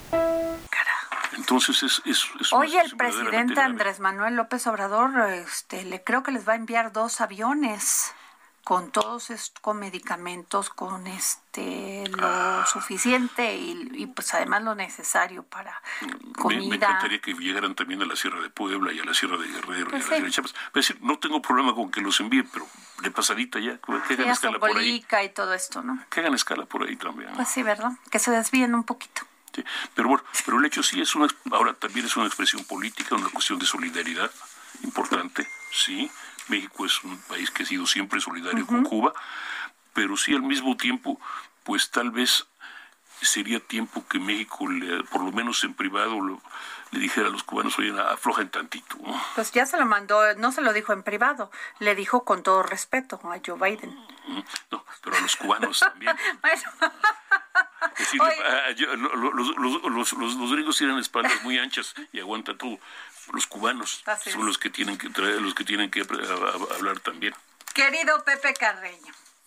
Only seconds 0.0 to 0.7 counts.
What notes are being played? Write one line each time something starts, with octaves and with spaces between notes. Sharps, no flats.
E4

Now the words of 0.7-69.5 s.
cara. Entonces es, es, es Oye, el presidente Andrés Manuel López Obrador, este, le creo que les va a enviar dos aviones con todos estos, con medicamentos, con este lo suficiente y, pues además lo necesario para comida. Me, encantaría que llegaran también a la Sierra de Puebla y a la Sierra de Guerrero y a la Sierra de Chiapas. Es decir, no tengo problema con que los envíen, pero de pasadita ya, que hagan escala por ahí. y todo esto, ¿no? Que hagan escala por ahí también. Pues sí, ¿verdad? Que se desvíen un poquito. Sí, pero bueno, pero el hecho sí es una, ahora también es una expresión política, una cuestión de solidaridad importante, sí, México es un país que ha sido siempre solidario con Cuba, pero sí al mismo tiempo, pues tal vez sería tiempo que México, por lo menos en privado, le dijera a los cubanos, oye, aflojen tantito. Pues ya se lo mandó, no se lo dijo en privado, le dijo con todo respeto a Joe Biden. No, pero a los cubanos también. los, los, gringos tienen espaldas muy anchas y aguantan todo los cubanos son los que tienen que traer, los que tienen que hablar también. Querido Pepe Carreño,